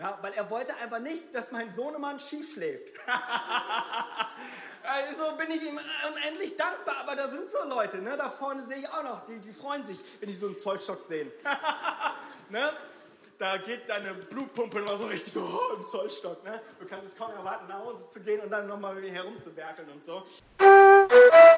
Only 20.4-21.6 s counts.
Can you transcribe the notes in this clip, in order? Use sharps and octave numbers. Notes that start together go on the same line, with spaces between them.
G4
B4
E5